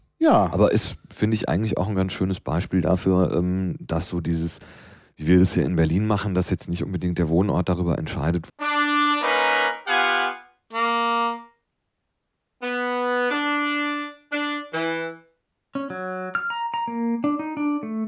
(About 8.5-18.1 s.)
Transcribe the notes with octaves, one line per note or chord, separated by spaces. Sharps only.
D4
A#3 C#4 D#4 A#4 B4
B3 F4 G4 F5 F#5 G#5
A#3
B3
D4
D4
E3
C#4
F#3
F6
A#5
A#5
A#3
D4
D#4
D4
A3